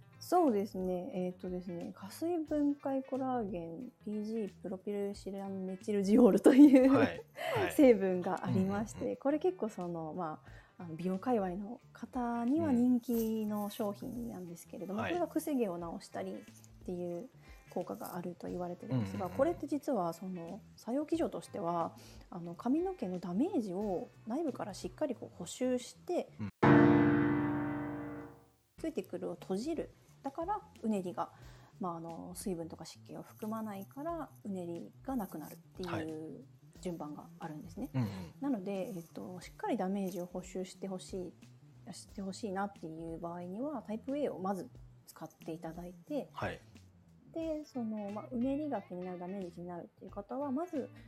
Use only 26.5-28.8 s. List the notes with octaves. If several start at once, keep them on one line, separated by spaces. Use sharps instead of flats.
C#2 G2 A#2 D3 F3 A3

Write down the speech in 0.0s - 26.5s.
そうですね、えっ、とですね、加水分解コラーゲン PG プロピルシランメチルジオールという、はい。はい。成分がありまして、うんうんうこれ結構そのまあ美容界隈の方には人気の商品なんですけれども、はい。これがくせ毛を治したりっていう効果があると言われてるんですが、うんうんうん。これって実はその作用基準としてはあの髪の毛のダメージを内部からしっかりこう補修してうん。